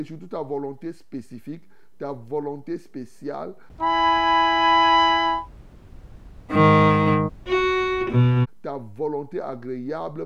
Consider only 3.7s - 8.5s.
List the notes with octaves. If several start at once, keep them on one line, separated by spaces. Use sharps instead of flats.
E4 G#5 B5
G#2 D#3
F#4
B2